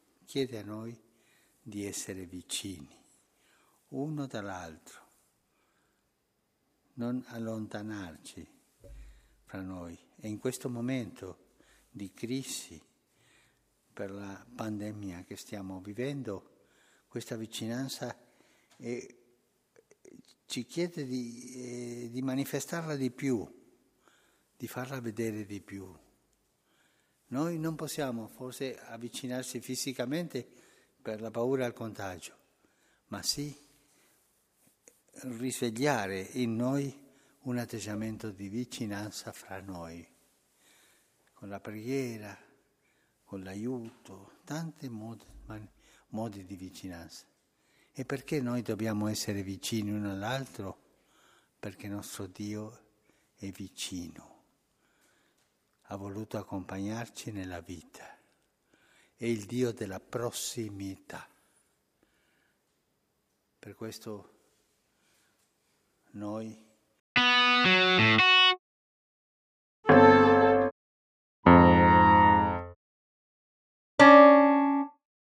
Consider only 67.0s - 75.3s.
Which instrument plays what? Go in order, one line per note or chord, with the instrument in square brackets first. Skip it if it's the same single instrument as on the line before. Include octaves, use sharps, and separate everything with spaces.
[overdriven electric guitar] B3
F#3
A2
F#4
[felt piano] G1 C4 [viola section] A4
[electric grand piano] F2 [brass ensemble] G#2 A#5
[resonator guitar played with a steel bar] C#4 D4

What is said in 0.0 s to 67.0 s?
chiede a noi di essere vicini uno dall'altro, non allontanarci fra noi. E in questo momento di crisi per la pandemia che stiamo vivendo, questa vicinanza è, ci chiede di, eh, di manifestarla di più, di farla vedere di più. Noi non possiamo forse avvicinarsi fisicamente per la paura al contagio, ma sì risvegliare in noi un atteggiamento di vicinanza fra noi, con la preghiera, con l'aiuto, tanti modi, modi di vicinanza. E perché noi dobbiamo essere vicini uno all'altro? Perché nostro Dio è vicino, ha voluto accompagnarci nella vita, è il Dio della prossimità. Per questo noi